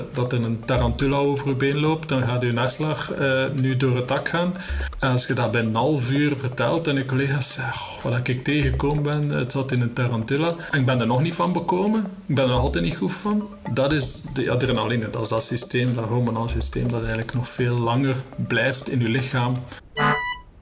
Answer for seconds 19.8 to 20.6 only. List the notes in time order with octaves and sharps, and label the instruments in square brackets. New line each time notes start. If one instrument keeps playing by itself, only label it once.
[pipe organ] D3 G#3 B3 B5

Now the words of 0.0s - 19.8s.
dat er een tarantula over je been loopt, dan gaat je hartslag eh, nu door het dak gaan. En als je dat bij een half uur vertelt en je collega's zeggen, "Goh, wat ik tegengekomen ben, het zat in een tarantula. En ik ben er nog niet van bekomen, ik ben er nog altijd niet goed van. Dat is de adrenaline, dat is dat systeem, dat hormonaal systeem, dat eigenlijk nog veel langer blijft in je lichaam